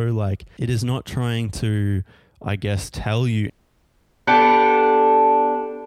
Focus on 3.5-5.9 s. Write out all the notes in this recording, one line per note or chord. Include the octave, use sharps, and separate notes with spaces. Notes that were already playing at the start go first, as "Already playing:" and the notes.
B3 D4 G4 A4